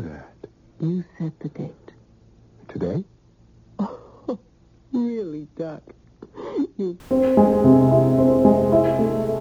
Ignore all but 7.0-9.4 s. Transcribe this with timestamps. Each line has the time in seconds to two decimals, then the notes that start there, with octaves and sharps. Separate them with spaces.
7.11 C4
7.37 G#3
7.64 C3
7.91 E4
8.18 C4
8.45 G#3
8.72 E4
8.99 A3